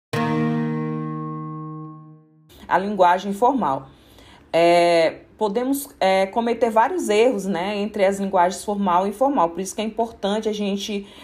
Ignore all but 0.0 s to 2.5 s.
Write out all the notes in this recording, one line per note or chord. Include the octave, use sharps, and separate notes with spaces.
D#3 A#3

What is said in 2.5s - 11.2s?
a linguagem formal. É, podemos é, cometer vários erros né, entre as linguagens formal e informal, por isso que é importante a gente